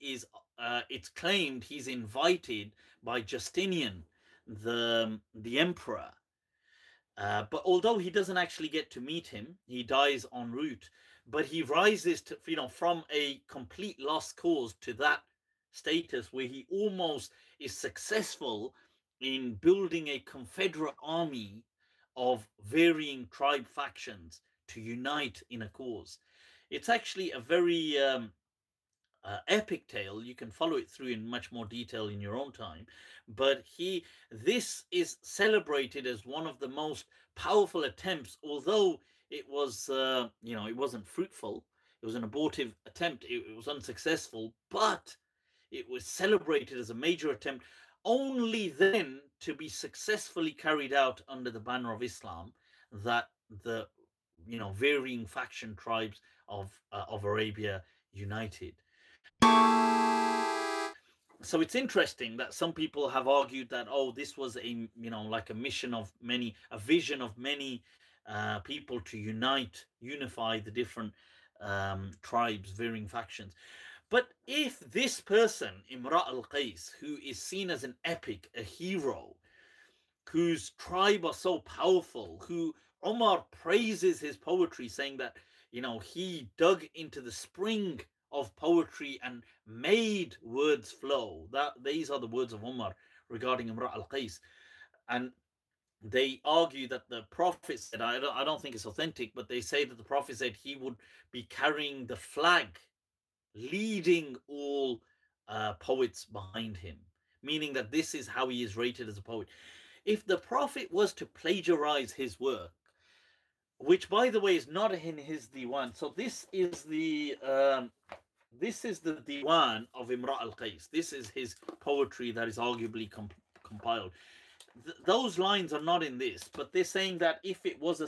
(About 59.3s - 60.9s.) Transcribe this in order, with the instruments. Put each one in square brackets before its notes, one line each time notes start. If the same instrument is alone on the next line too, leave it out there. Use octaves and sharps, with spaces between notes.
[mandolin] A3 C#6 D6 [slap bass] A#3 [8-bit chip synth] E4 G4 G#4 [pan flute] A5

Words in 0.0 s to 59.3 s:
is uh, it's claimed he's invited by justinian the the emperor uh, but although he doesn't actually get to meet him he dies en route but he rises to you know from a complete lost cause to that status where he almost is successful in building a confederate army of varying tribe factions to unite in a cause. It's actually a very um, uh, epic tale. You can follow it through in much more detail in your own time. But he, this is celebrated as one of the most powerful attempts, although it was, uh, you know, it wasn't fruitful. It was an abortive attempt. It, it was unsuccessful, but it was celebrated as a major attempt only then to be successfully carried out under the banner of Islam that the you know varying faction tribes of uh, of Arabia united